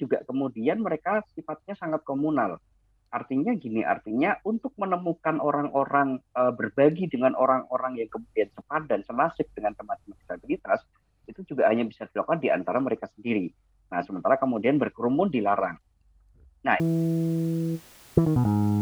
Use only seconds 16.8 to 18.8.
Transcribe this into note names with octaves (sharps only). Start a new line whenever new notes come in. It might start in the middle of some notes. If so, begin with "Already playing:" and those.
Already playing: E3
E3
D#3
B2
G#2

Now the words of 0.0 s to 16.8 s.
juga kemudian mereka sifatnya sangat komunal. Artinya gini, artinya untuk menemukan orang-orang uh, berbagi dengan orang-orang yang kemudian sepadan, senasib dengan teman-teman disabilitas, itu juga hanya bisa dilakukan di antara mereka sendiri. Nah, sementara kemudian berkerumun dilarang. Nah,